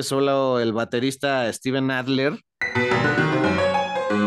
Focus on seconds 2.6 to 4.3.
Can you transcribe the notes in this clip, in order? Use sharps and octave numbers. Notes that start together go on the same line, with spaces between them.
B6
B2
G#1
D3
D#3
C3
F#2
C#5
G#5
C5
G#2